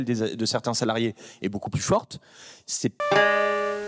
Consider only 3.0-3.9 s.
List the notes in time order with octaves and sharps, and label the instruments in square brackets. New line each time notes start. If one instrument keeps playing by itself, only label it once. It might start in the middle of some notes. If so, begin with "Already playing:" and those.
Already playing: [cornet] D5
[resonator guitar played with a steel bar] G3
G#3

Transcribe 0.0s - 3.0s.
de certains salariés est beaucoup plus forte. C'est